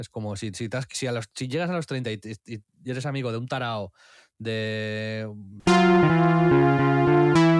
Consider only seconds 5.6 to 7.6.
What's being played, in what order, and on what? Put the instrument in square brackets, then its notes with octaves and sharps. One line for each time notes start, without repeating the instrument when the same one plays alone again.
[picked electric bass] F#3 [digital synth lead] F4
[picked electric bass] D#3
E3
C#3
C#3
D3
[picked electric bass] E3 [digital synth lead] E4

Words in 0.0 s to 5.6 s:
Es como si, si, has- si, a los- si llegas a los 30 y, y eres amigo de un tarao, de